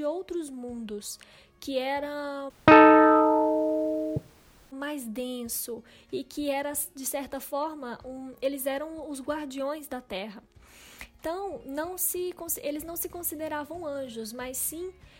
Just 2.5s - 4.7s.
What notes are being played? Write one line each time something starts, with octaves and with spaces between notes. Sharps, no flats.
D#4 A4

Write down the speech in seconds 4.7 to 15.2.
mais denso e que era de certa forma um, eles eram os guardiões da Terra. Então, não se, eles não se consideravam anjos, mas sim